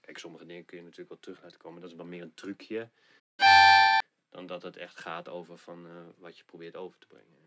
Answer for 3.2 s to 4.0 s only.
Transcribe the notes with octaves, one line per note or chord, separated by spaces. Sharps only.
G5 A5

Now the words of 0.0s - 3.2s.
Kijk, sommige dingen kun je natuurlijk wel terug laten komen. Dat is wel meer een trucje.